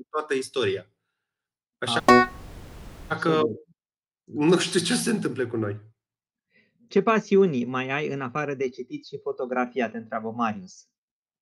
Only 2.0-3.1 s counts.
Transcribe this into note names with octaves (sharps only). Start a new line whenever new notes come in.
B2 F#4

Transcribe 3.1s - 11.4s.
Absolut. că nu știu ce se întâmplă cu noi. Ce pasiuni mai ai în afară de citit și fotografia, te întreabă Marius?